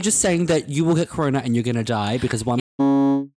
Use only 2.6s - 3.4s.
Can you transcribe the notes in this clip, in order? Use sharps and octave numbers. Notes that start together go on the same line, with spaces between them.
C#3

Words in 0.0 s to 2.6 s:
were just saying that you will get corona and you're going to die because one